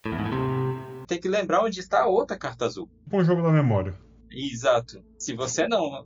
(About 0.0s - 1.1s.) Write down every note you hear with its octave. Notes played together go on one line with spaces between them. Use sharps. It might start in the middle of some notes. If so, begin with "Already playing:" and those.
A2
E2
G#2
A2
C3